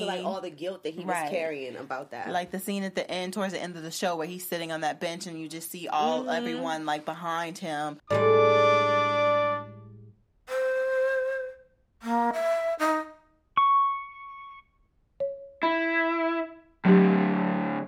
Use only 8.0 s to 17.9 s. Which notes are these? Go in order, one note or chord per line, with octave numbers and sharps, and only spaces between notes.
A2 G3 G#3 D4 D5 D6
C5
A#3
E5
D#4
C#6
C#5
E4 B5
A2 D3 F#3 G4